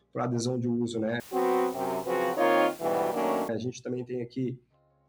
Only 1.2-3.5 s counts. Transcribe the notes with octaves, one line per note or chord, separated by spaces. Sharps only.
F#3 B3 C4 F#4
F#2 C3
C#3 F3 F#3 C4 F#4 B4
D#3 A#3 C4 D#4 F4 C#5
D2 G#2 B2 E3 G3 B3
D#3 F#3 A3 A#3 C#4 D4